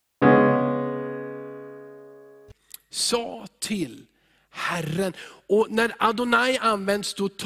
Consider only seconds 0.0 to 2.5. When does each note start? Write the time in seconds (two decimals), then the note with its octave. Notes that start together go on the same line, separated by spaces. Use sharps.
0.22 C#3 G#3 B3 C#4